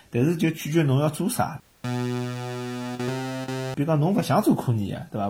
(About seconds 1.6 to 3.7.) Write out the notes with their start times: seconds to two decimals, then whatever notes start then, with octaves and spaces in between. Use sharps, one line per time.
1.84 B2
2.99 B2
3.08 C3
3.48 C3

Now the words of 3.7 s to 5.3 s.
比如讲侬勿想做科研个，对伐？